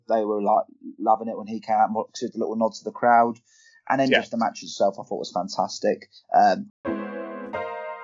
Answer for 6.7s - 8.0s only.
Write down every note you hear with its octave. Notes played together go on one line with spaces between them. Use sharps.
G#3 B3 C4 E4 C5 C#5
A#4 C5 D#5 F5 A#5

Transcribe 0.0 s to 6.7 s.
they were like loving it when he came out. Moxley did a little nod to the crowd. And then Yeah. just the match itself, I thought was fantastic. Um,